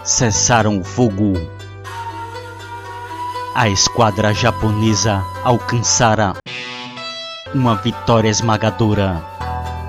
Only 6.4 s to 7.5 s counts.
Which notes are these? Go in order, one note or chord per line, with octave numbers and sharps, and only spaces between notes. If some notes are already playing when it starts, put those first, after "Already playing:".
B2
E5